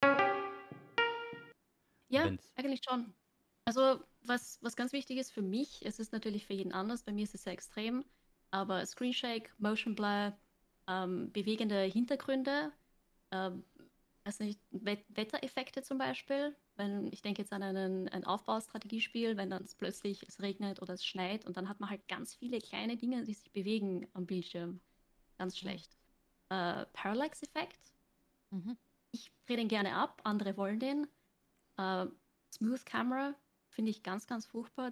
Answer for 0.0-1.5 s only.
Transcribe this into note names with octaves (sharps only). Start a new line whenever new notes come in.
C#4
G4
A#4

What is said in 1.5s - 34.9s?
Ja, Wenn's eigentlich schon. Also was, was ganz wichtig ist für mich, es ist natürlich für jeden anders, bei mir ist es sehr extrem, aber Screenshake, Motion Blur, ähm, bewegende Hintergründe, ähm, also nicht, Wettereffekte zum Beispiel, wenn ich denke jetzt an einen, ein Aufbaustrategiespiel, wenn dann plötzlich es regnet oder es schneit und dann hat man halt ganz viele kleine Dinge, die sich bewegen am Bildschirm. Ganz schlecht. Äh, Parallax-Effekt. Mhm. Ich drehe den gerne ab, andere wollen den. Äh, Smooth Camera finde ich ganz, ganz furchtbar.